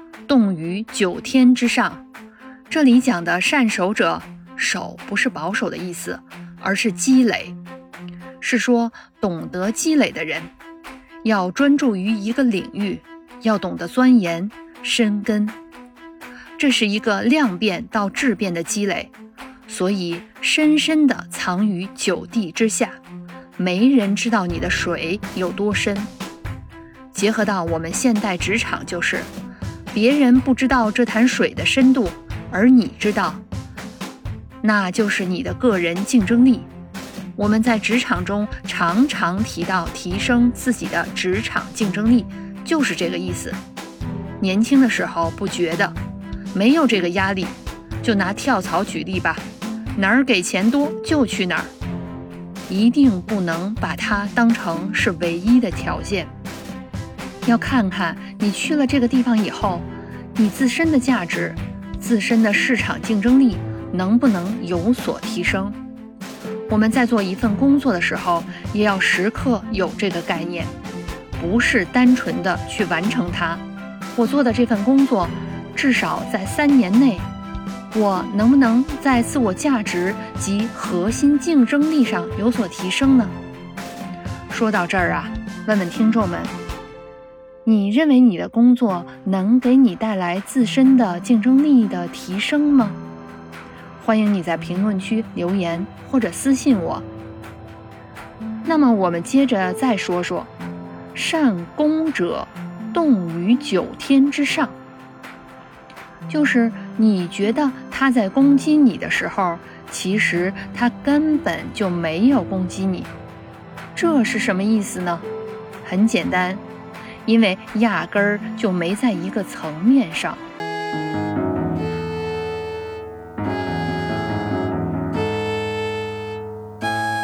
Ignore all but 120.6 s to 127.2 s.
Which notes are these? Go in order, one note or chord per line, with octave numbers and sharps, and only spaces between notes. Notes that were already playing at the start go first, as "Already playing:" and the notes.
Already playing: E3 G#4
D#3
G#2
F#2
E2
A4
G#2
F#2 G#4
E2
F#2
A2
G#2
F#2
E2
F#2
G#2 A4
A2 G#5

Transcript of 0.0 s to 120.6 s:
动于九天之上。这里讲的善守者，守不是保守的意思，而是积累，是说懂得积累的人。要专注于一个领域，要懂得钻研深耕，这是一个量变到质变的积累，所以深深的藏于九地之下，没人知道你的水有多深。结合到我们现代职场，就是别人不知道这潭水的深度，而你知道，那就是你的个人竞争力。我们在职场中常常提到提升自己的职场竞争力，就是这个意思。年轻的时候不觉得，没有这个压力，就拿跳槽举例吧，哪儿给钱多就去哪儿，一定不能把它当成是唯一的条件。要看看你去了这个地方以后，你自身的价值、自身的市场竞争力能不能有所提升。我们在做一份工作的时候，也要时刻有这个概念，不是单纯的去完成它。我做的这份工作，至少在三年内，我能不能在自我价值及核心竞争力上有所提升呢？说到这儿啊，问问听众们，你认为你的工作能给你带来自身的竞争力的提升吗？欢迎你在评论区留言或者私信我。那么我们接着再说说，善攻者动于九天之上，就是你觉得他在攻击你的时候，其实他根本就没有攻击你，这是什么意思呢？很简单，因为压根儿就没在一个层面上，